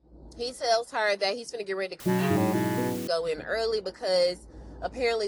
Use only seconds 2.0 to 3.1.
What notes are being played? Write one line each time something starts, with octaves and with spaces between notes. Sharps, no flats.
B2 F#3
C#3
G#2
A2
B2 E4
B3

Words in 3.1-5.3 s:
go in early because apparently